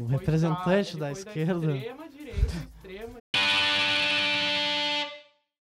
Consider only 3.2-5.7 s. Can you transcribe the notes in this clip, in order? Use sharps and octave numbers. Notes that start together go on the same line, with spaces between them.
D4 B4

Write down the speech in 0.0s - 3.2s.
um representante da, da esquerda. Da extrema direita, extrema,